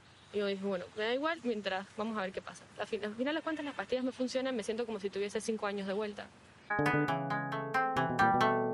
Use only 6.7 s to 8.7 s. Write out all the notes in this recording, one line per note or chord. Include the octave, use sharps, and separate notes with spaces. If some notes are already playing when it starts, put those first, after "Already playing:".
Already playing: G#3
D3
B3
D3
C#3 E3
G#3
A3
C4
C3 E3
B2
A#2 G3
B2
A3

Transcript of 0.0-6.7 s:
Y yo dije, bueno, me da igual mientras vamos a ver qué pasa. Al fin- al final de cuentas las pastillas me funcionan, me siento como si tuviese cinco años de vuelta.